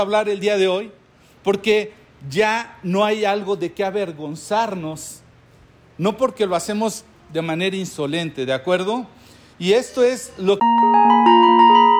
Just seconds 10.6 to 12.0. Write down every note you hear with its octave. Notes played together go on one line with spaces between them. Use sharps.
A#3 A#5
G#4 A#5
G#5
A#3
B5
F4 A#5
B5
A#3
A#5
G#4
B5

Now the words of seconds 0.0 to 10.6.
hablar el día de hoy, porque ya no hay algo de qué avergonzarnos, no porque lo hacemos de manera insolente, ¿de acuerdo? Y esto es lo